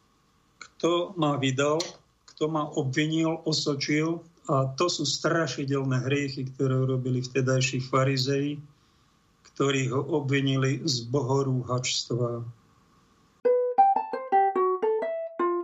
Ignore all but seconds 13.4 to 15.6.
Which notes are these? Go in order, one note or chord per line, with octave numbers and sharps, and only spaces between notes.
B4
G5
A5
C5
G4
F#4
A4
E5
F4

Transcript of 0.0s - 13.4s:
kto ma vydal, kto ma obvinil, osočil a to sú strašidelné hriechy, ktoré urobili vtedajší farizei, ktorí ho obvinili z bohorúhačstva.